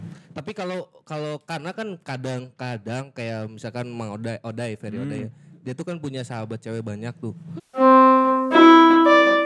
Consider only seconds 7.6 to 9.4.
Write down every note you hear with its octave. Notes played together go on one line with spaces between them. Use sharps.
C4
E4
D5